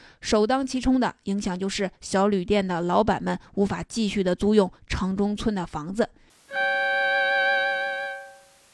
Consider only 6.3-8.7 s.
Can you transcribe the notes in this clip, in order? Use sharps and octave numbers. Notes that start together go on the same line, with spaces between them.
C#5 G5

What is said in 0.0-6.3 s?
首当其冲的影响就是小旅店的老板们无法继续的租用城中村的房子。